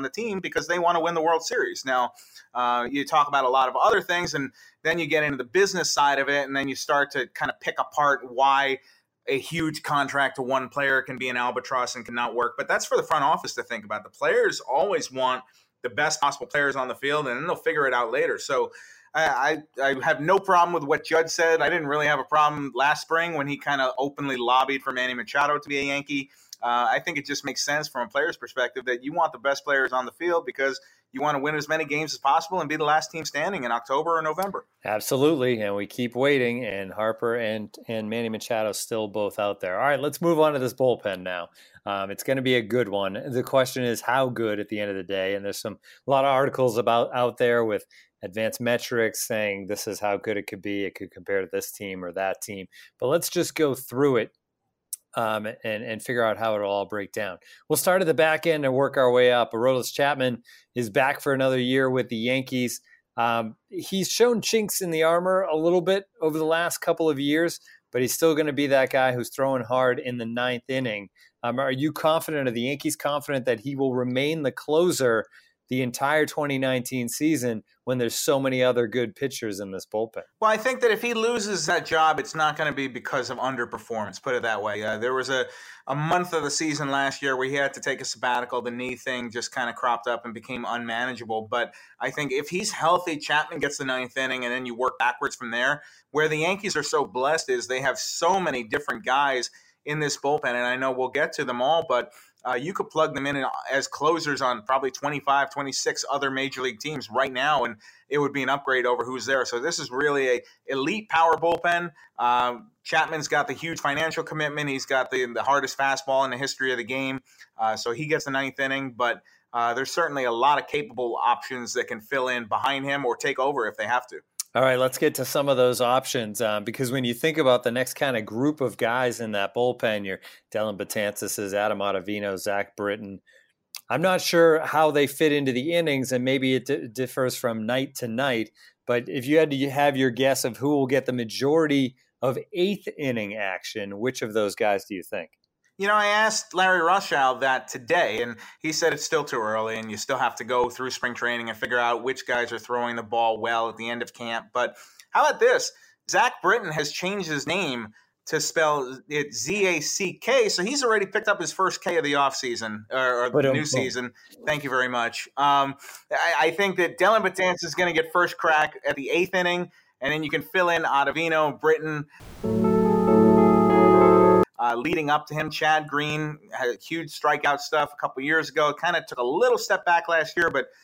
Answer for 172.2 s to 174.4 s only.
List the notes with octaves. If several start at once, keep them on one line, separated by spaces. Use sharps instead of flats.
A2 F#3 A3 A4
A4
G#4
A2 F#3 A3 A4
G#4
A2 F#3 A3 G#4
C5
A4
C#5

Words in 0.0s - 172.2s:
the team because they want to win the World Series. Now, uh, you talk about a lot of other things, and then you get into the business side of it, and then you start to kind of pick apart why a huge contract to one player can be an albatross and cannot work. But that's for the front office to think about. The players always want the best possible players on the field, and then they'll figure it out later. So I, I, have no problem with what Judge said. I didn't really have a problem last spring when he kind of openly lobbied for Manny Machado to be a Yankee. Uh, I think it just makes sense from a player's perspective that you want the best players on the field because you want to win as many games as possible and be the last team standing in October or November. Absolutely, and we keep waiting. And Harper and and Manny Machado still both out there. All right, let's move on to this bullpen now. Um, it's going to be a good one. The question is how good at the end of the day. And there's some a lot of articles about out there with advanced metrics saying this is how good it could be. It could compare to this team or that team. But let's just go through it um, and and figure out how it'll all break down. We'll start at the back end and work our way up. Aroldis Chapman is back for another year with the Yankees. Um, he's shown chinks in the armor a little bit over the last couple of years, but he's still going to be that guy who's throwing hard in the ninth inning. Um, are you confident? Are the Yankees confident that he will remain the closer the entire 2019 season when there's so many other good pitchers in this bullpen. Well, I think that if he loses that job, it's not going to be because of underperformance. Put it that way. Uh, there was a, a month of the season last year where he had to take a sabbatical. The knee thing just kind of cropped up and became unmanageable. But I think if he's healthy, Chapman gets the ninth inning, and then you work backwards from there. Where the Yankees are so blessed is they have so many different guys in this bullpen, and I know we'll get to them all, but uh, you could plug them in as closers on probably 25, 26 other major league teams right now, and it would be an upgrade over who's there. So this is really a elite power bullpen. Um, Chapman's got the huge financial commitment. He's got the, the hardest fastball in the history of the game. Uh, so he gets the ninth inning, but uh, there's certainly a lot of capable options that can fill in behind him or take over if they have to. All right, let's get to some of those options um, because when you think about the next kind of group of guys in that bullpen, your Dellin Betances, Adam Ottavino, Zach Britton. I'm not sure how they fit into the innings, and maybe it d- differs from night to night. But if you had to have your guess of who will get the majority of eighth inning action, which of those guys do you think? You know, I asked Larry Rothschild that today, and he said it's still too early, and you still have to go through spring training and figure out which guys are throwing the ball well at the end of camp. But how about this? Zach Britton has changed his name to spell it Z A C K, so he's already picked up his first K of the offseason or, or the new season. Thank you very much. Um, I, I, think that Dellin Betances is going to get first crack at the eighth inning and then you can fill in Ottavino, Britton,